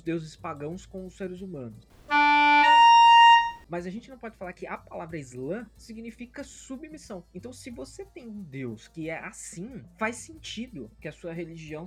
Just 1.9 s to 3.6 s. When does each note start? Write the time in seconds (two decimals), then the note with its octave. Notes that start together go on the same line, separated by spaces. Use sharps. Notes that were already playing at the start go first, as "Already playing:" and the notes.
2.10 D4
2.63 A#5